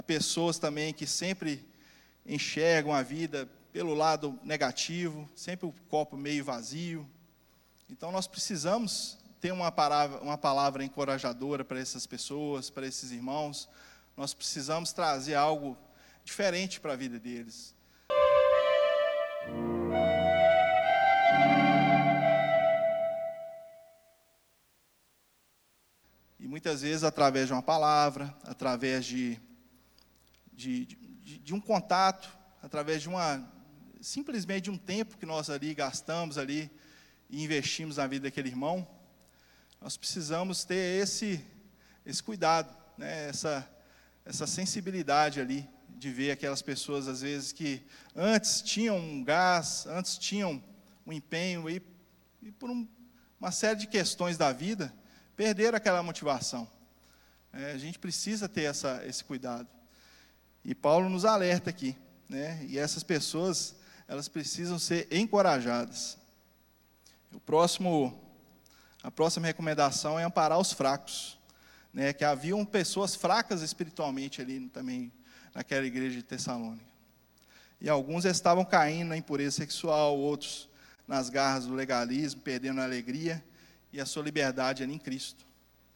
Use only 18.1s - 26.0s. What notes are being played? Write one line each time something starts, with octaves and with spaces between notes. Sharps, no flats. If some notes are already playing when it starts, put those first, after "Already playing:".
Already playing: C5 D5
D5 E5
F2 D3 F3 A#3
E5 F#5
F5 G5
D3 F#3 A3 C#4
E5 F#5